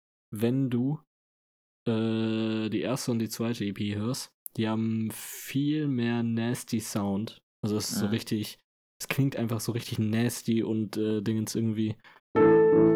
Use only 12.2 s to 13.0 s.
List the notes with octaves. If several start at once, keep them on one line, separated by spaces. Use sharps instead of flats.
A2 E3 A4
A2 E3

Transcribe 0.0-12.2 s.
wenn du äh, die erste und die zweite EP hörst, die haben viel mehr nasty Sound. Also es ist so Mhm. richtig, es klingt einfach so richtig nasty und äh, Dingens irgendwie